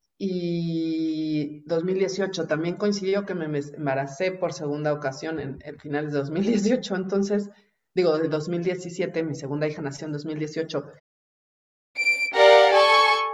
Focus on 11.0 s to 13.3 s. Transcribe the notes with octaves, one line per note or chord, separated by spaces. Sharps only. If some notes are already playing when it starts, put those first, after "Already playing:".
D7
G4 A#4 D5 F5 F#5
A4 G#5 C#6